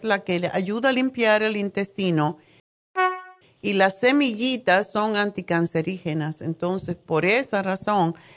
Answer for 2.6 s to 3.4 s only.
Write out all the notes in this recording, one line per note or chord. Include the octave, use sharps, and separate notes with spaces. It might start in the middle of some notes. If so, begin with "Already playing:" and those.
F#4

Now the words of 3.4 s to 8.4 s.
y las semillitas son anticancerígenas. Entonces, por esa razón